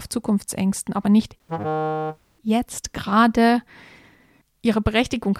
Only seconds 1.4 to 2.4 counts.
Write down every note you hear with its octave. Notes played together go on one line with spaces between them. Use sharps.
E3
G#2
D#3